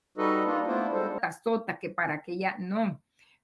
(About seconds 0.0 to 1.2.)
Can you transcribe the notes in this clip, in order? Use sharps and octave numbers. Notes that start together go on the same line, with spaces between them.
G3 D#4 F#4 A4 B4 D#5
A#3 D4 D#4 F4
A3 B3 D4 E4 F4 C5
G3 G#3 A4 C5